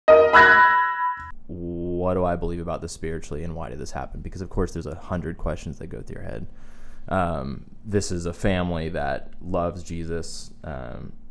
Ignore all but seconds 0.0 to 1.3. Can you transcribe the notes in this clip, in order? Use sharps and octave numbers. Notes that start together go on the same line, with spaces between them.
A#4 D#5
B5 E6 F#6 G#6 A#6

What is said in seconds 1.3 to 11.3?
what do I believe about this spiritually and why did this happen? Because of course there's a hundred questions that go through your head. Um, this is a family that loves Jesus um,